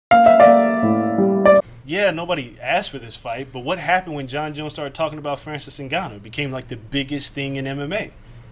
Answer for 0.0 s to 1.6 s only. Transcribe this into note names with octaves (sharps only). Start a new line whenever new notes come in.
A#3 F5
E5
D5 F5
A#3
A2
G3
D5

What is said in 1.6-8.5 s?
yeah, nobody asked for this fight, but what happened when Jon Jones started talking about Francis Ngannou? It became like the biggest thing in MMA.